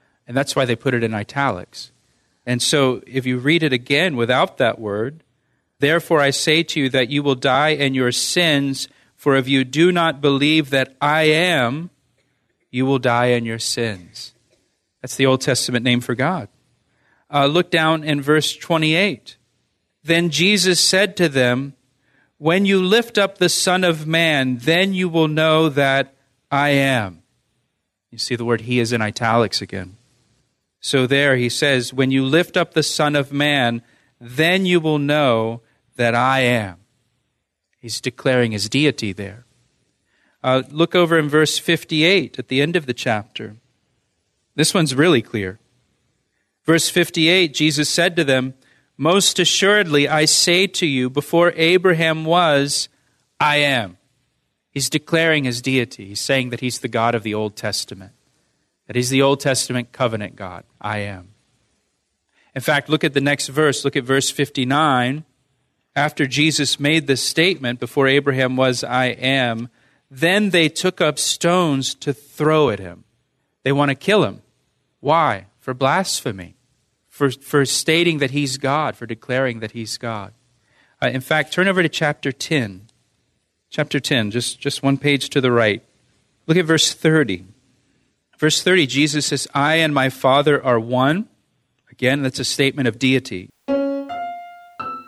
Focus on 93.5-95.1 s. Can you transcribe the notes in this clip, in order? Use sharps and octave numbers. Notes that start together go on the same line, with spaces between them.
C#4
F5
E6